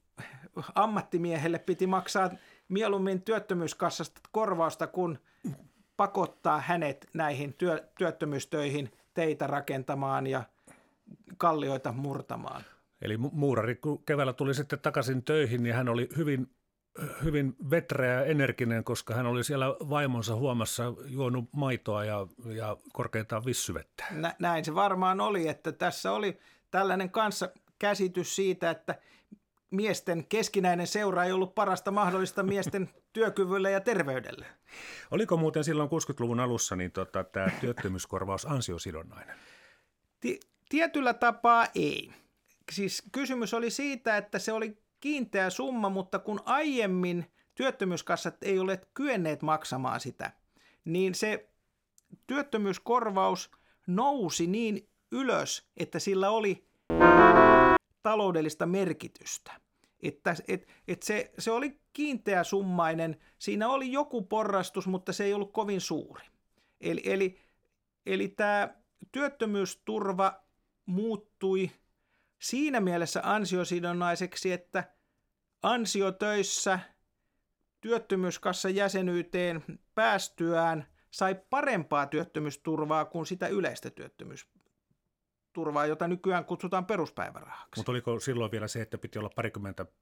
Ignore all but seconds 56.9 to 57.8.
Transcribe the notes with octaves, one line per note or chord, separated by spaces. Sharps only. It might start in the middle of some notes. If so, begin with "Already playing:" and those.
Already playing: E2
F3 D#4 F4
A3 E4 F#4
C3 E4 F#4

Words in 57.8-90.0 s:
taloudellista merkitystä. Että, et, et se, se oli kiinteä summainen, siinä oli joku porrastus, mutta se ei ollut kovin suuri. Eli, eli, eli tämä työttömyysturva muuttui siinä mielessä ansiosidonnaiseksi, että ansiotöissä työttömyyskassan jäsenyyteen päästyään sai parempaa työttömyysturvaa kuin sitä yleistä työttömyysturvaa, jota nykyään kutsutaan peruspäivärahaksi. Mutta oliko silloin vielä se, että piti olla parikymmentä